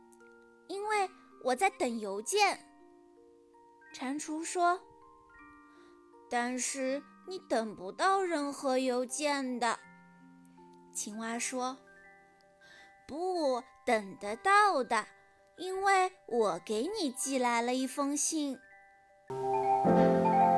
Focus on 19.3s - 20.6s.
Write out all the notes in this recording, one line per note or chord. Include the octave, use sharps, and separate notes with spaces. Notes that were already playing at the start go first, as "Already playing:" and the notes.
Already playing: C3
G5
A5
G5
F3 A3 C4 G4
A5
G5
F5